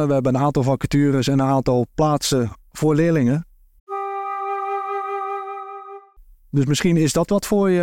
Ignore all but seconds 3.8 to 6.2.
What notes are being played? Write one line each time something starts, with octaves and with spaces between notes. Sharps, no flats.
G4 D#6